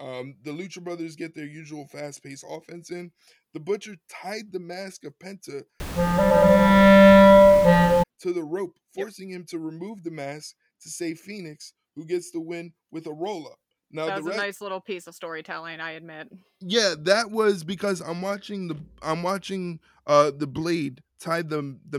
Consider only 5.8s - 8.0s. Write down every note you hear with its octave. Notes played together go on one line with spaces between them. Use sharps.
F3
G3
F3
G3
F3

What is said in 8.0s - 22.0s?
to the rope, Yep. forcing him to remove the mask to save Fenix, who gets the win with a roll up. Now, That was a nice little piece of storytelling, I admit. yeah, that was because I'm watching the I'm watching uh the blade tie the the